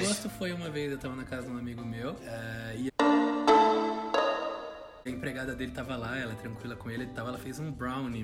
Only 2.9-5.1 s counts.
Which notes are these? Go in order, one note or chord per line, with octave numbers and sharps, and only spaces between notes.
A#3 D4
A3 E4 A4
C#5 D#5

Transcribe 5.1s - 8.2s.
a empregada dele tava lá, ela tranquila com ele e tal, ela fez um brownie